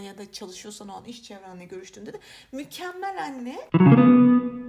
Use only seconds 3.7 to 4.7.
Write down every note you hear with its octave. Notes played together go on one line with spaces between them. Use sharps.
E3
F#3
C#3
A#3
B3